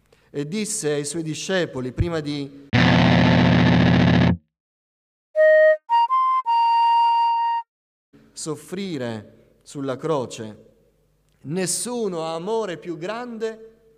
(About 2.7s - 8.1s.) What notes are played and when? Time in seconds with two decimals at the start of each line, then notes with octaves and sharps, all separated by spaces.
2.74 F2 B2
5.36 D#5
5.90 A#5
6.10 C6
6.46 A#5